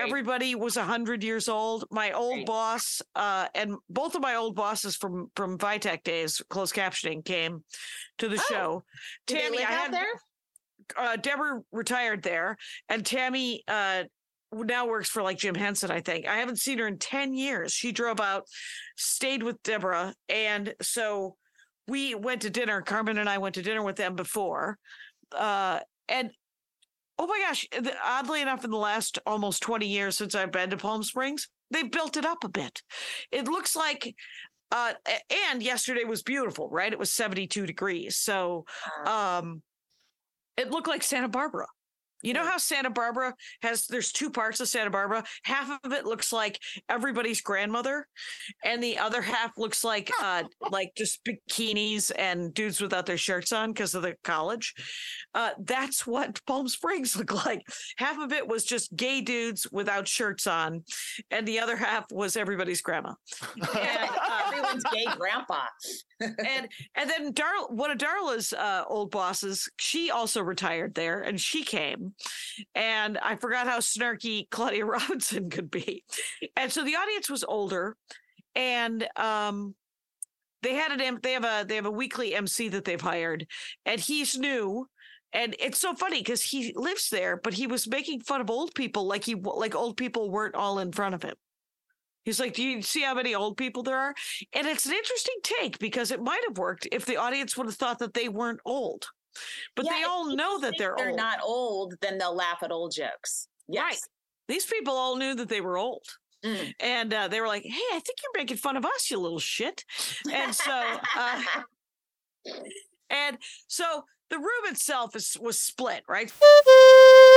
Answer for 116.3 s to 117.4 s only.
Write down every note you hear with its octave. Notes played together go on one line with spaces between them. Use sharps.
D5
C5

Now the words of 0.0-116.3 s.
Everybody was a hundred years old. My old Right. boss, uh, and both of my old bosses from from VITAC days, closed captioning, came to the Oh, show. They live I had there? uh, Deborah retired there, and Tammy uh, now works for like Jim Henson. I think I haven't seen her in ten years. She drove out, stayed with Deborah, and so we went to dinner. Carmen and I went to dinner with them before, uh, and oh my gosh! the- Oddly enough, in the last almost twenty years since I've been to Palm Springs, they've built it up a bit. It looks like. Uh, and yesterday was beautiful, right? It was 72 degrees. So, um, it looked like Santa Barbara. You know how Santa Barbara has there's two parts of Santa Barbara. Half of it looks like everybody's grandmother, and the other half looks like uh like just bikinis and dudes without their shirts on because of the college. Uh that's what Palm Springs looked like. Half of it was just gay dudes without shirts on, and the other half was everybody's grandma. And, uh, Everyone's gay grandpa. and and then Dar one of Darla's uh, old bosses, she also retired there, and she came, and I forgot how snarky Claudia Robinson could be, and so the audience was older, and um, they had an they have a they have a weekly MC that they've hired, and he's new. And it's so funny because he lives there, but he was making fun of old people like he like old people weren't all in front of him. He's like, "Do you see how many old people there are?" And it's an interesting take because it might have worked if the audience would have thought that they weren't old. But Yeah, they all know that they're, they're old. not old, then they'll laugh at old jokes. Yes. Right. These people all knew that they were old. Mm. And uh, they were like, hey, I think you're making fun of us, you little shit. And so, uh, and so the room itself is was split, right?